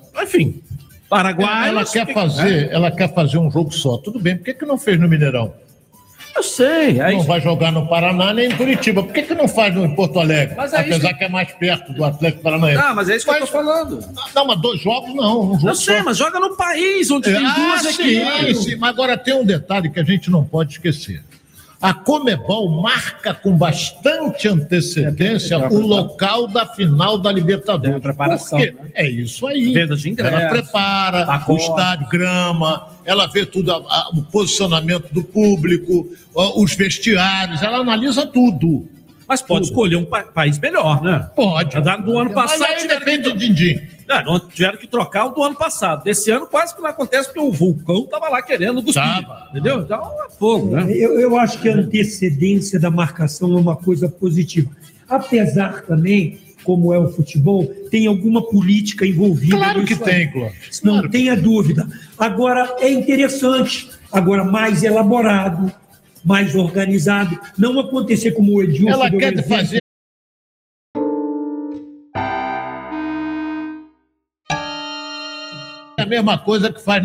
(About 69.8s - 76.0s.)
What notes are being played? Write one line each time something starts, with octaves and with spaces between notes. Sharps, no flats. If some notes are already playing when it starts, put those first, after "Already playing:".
D4 D#4 A4 A#4 C5
C2 F#5 G5 A5
D#4
D4 D#5 G5 G#5 F6